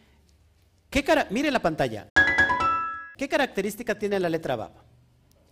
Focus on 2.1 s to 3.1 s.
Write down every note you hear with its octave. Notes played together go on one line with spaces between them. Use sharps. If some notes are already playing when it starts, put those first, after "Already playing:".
G#6
B6
G#6
B5
E6